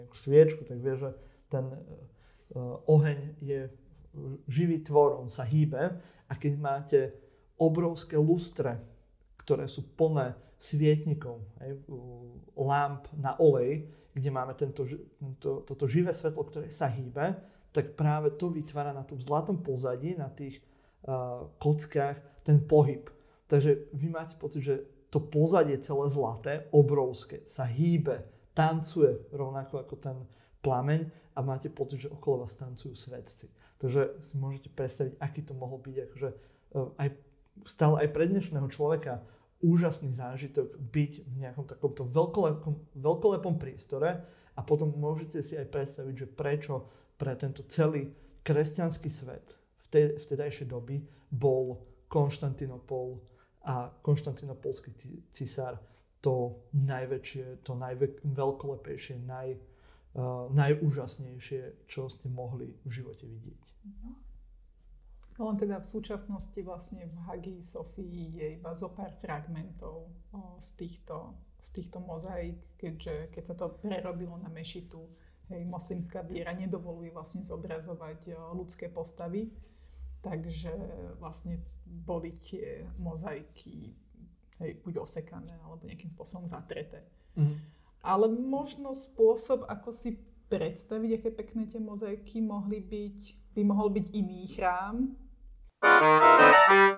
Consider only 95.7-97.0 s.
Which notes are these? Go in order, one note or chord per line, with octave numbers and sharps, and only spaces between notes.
G#3 B3 C#4 F4 D5 F#5
D#3
E2 D#4 F4 A#4 E5 F5
D3 E3 B3 C4 D#4
D5 E5 F#5 A5 A#5
G3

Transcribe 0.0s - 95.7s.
nejakú sviečku, tak vie, že ten uh, oheň je živý tvor, on sa hýbe a keď máte obrovské lustre, ktoré sú plné svietnikov, hej, lamp na olej, kde máme tento, tento, toto živé svetlo, ktoré sa hýbe, tak práve to vytvára na tom zlatom pozadí, na tých uh, kockách ten pohyb. Takže vy máte pocit, že to pozadie celé zlaté, obrovské, sa hýbe, tancuje rovnako ako ten plameň a máte pocit, že okolo vás tancujú svetci. Takže si môžete predstaviť, aký to mohol byť akože, aj, stále aj pre dnešného človeka úžasný zážitok byť v nejakom takomto veľkolepom, veľkolepom priestore a potom môžete si aj predstaviť, že prečo pre tento celý kresťanský svet v tej, vtedajšej doby bol Konštantinopol a konštantinopolský cisár to najväčšie, to najveľkolepejšie, naj, uh, najúžasnejšie, čo ste mohli v živote vidieť. No len teda v súčasnosti vlastne v Hagii Sofii je iba zo pár fragmentov o, z, týchto, z týchto mozaik, keďže keď sa to prerobilo na mešitu, hej, moslimská viera nedovoluje vlastne zobrazovať ľudské postavy, takže vlastne boli tie mozaiky hej, buď osekané alebo nejakým spôsobom zatreté. Mm. Ale možno spôsob, ako si predstaviť, aké pekné tie mozaiky mohli byť, by mohol byť iný chrám.